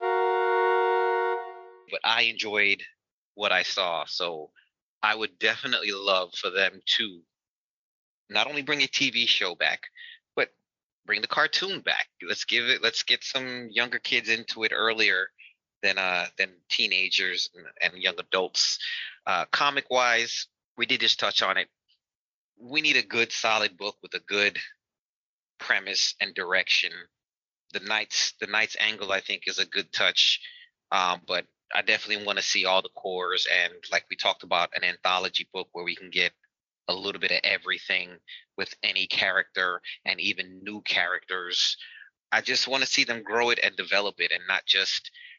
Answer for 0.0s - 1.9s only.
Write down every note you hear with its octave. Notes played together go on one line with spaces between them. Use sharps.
F#4 A#4 F5